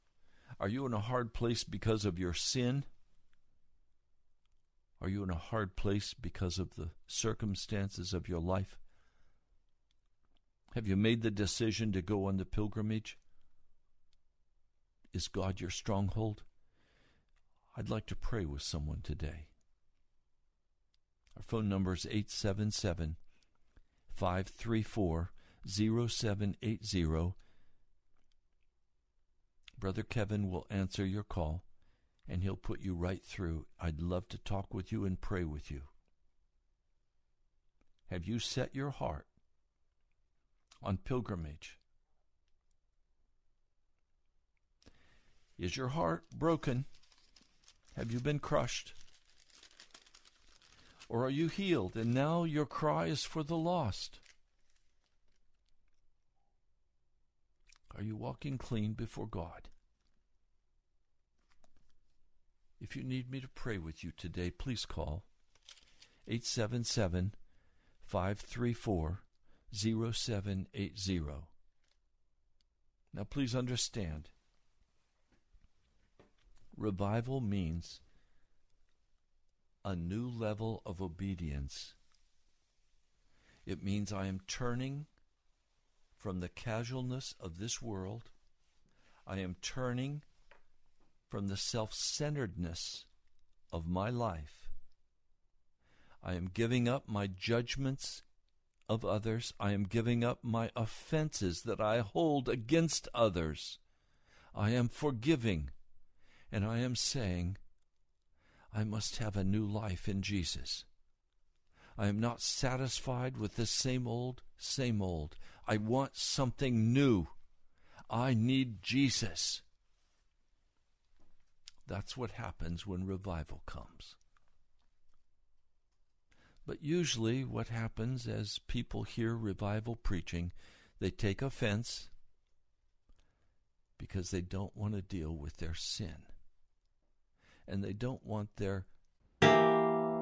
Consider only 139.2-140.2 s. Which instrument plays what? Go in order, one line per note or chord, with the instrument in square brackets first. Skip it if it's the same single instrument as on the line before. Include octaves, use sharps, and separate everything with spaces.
[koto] E3 A#3 G4